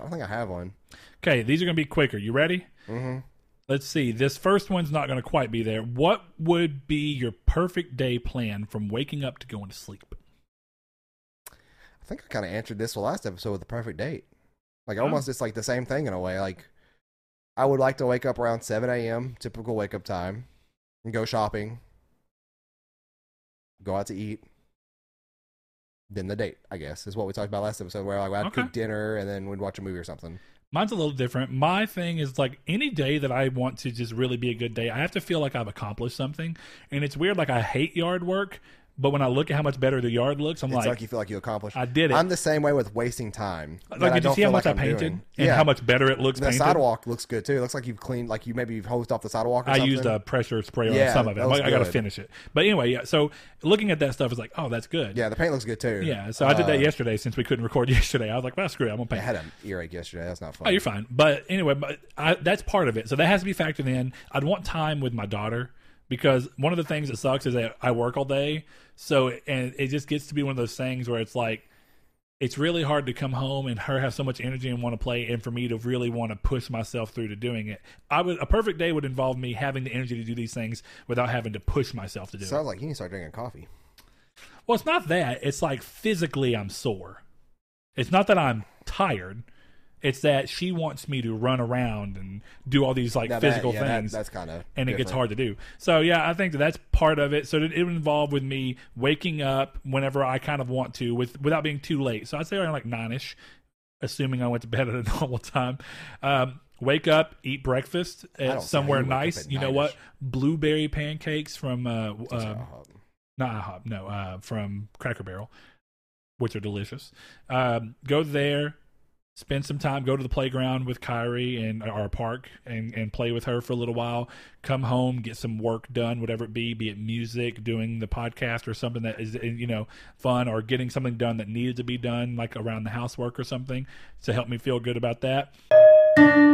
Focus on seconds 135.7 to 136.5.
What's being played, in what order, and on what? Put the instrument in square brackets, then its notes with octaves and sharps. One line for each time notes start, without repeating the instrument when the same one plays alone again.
[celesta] D#5
[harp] D4 [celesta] A#6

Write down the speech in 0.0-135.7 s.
I don't think I have one. Okay, these are going to be quicker. You ready? Mm-hmm. Let's see. This first one's not going to quite be there. What would be your perfect day plan from waking up to going to sleep? I think I kind of answered this the last episode with the perfect date. Like Oh. almost, it's like the same thing in a way. Like I would like to wake up around seven a.m. typical wake up time, and go shopping, go out to eat. Then the date, I guess, is what we talked about last episode, where like I'd Okay. cook dinner and then we'd watch a movie or something. Mine's a little different. My thing is like any day that I want to just really be a good day, I have to feel like I've accomplished something. And it's weird. Like I hate yard work, but when I look at how much better the yard looks, I'm It's like, like, you feel like you accomplished. I did it. I'm the same way with wasting time. like, did you see how much like I painted doing. and yeah. how much better it looks the painted? sidewalk looks good too. It looks like you've cleaned, like you maybe you've hosed off the sidewalk. Or. I something. used a pressure spray on Yeah, some of it. looks I got to finish it. But anyway, yeah. So looking at that stuff is like, oh, that's good. Yeah, the paint looks good too. Yeah. So I did that Uh, yesterday since we couldn't record yesterday. I was like, well, screw it. I'm gonna paint. I had an earache yesterday. That's not fun. Oh, you're fine. But anyway, but I, that's part of it. So that has to be factored in. I'd want time with my daughter because one of the things that sucks is that I work all day. So and it just gets to be one of those things where it's like it's really hard to come home and her have so much energy and want to play, and for me to really want to push myself through to doing it. I would a perfect day would involve me having the energy to do these things without having to push myself to do it. Sounds like you need to start drinking coffee. Well, it's not that. It's like physically I'm sore. It's not that I'm tired. It's that she wants me to run around and do all these like Now that- physical yeah, that- things. that's kind of and it gets hard to do. So yeah, I think that that's part of it. So it, it would involve with me waking up whenever I kind of want to, with without being too late. So I'd say around like nine ish, assuming I went to bed at a normal time. Um, wake up, eat breakfast don't at see somewhere how you wake up nice. at You know 9-ish. what? Blueberry pancakes from uh, um, Uh, not IHOP, no, uh, from Cracker Barrel, which are delicious. Um, go there, spend some time, go to the playground with Kyrie and our park and, and play with her for a little while. Come home, get some work done, whatever it be, be it music, doing the podcast or something that is, you know, fun or getting something done that needed to be done, like around the housework or something to help me feel good about that.